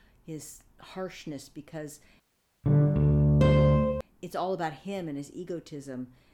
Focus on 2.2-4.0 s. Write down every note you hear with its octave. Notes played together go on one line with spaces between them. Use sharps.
D3 F3 G3
D2
C5